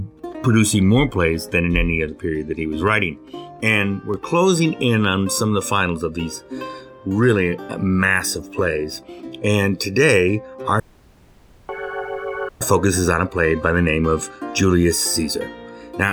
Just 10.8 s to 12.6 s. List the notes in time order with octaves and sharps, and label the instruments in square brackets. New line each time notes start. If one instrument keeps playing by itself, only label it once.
[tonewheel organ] G4 A4 C#5 F#5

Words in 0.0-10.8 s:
producing more plays than in any other period that he was writing. And we're closing in on some of the finals of these really massive plays. And today, our